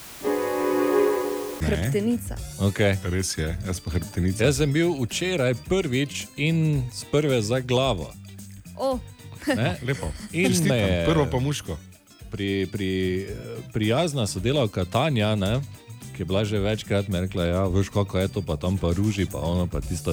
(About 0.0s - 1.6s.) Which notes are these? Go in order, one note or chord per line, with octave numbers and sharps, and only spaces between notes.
D4 F#4 G#4 B4 C5